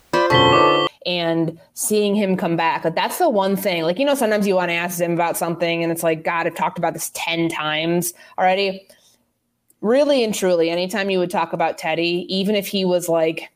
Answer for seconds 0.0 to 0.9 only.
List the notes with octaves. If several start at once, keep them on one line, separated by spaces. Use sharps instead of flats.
F4 C5 D5 B5
E1 F#2 D3 A4 C#6 B6 G7
D#4 B4 C#5 D6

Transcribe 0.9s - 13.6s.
and seeing him come back. Like that's the one thing. Like, you know, sometimes you want to ask him about something and it's like, God, I've talked about this 10 times already really and truly, anytime you would talk about Teddy, even if he was like, I